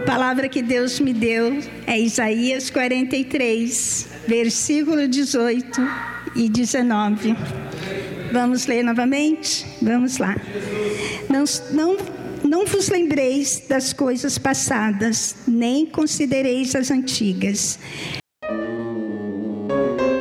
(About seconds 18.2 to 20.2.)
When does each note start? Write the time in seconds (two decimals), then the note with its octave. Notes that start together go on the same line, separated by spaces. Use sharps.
18.42 D#5
18.49 A2 D5
18.63 A#2
18.78 A#2
18.93 A2
19.09 G#2
19.29 G2
19.39 A2
19.49 G#2
19.68 C#3 C#5
19.84 B2
19.98 C3 C5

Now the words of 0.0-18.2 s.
palavra que Deus me deu é Isaías 43, versículo 18 e 19. Vamos ler novamente? Vamos lá. Não, não, não vos lembreis das coisas passadas, nem considereis as antigas.